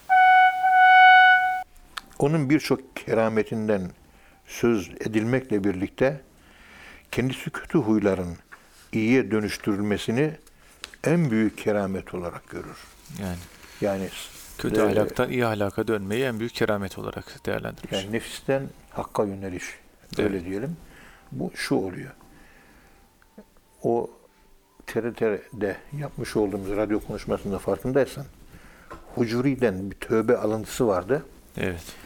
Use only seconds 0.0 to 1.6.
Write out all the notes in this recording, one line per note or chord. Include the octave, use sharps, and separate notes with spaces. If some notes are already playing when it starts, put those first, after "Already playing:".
F#5
F#5